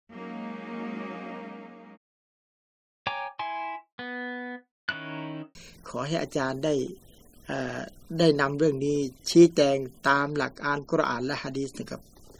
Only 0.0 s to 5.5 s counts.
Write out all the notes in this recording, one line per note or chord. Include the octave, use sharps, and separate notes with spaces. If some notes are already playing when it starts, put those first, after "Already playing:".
F#3 G#3 A#3 C#4 D#4
C#5 G5 G#5 A#5 D6
E4 G#5 C6
B3
D#3 C#4 D#4 E4 F#6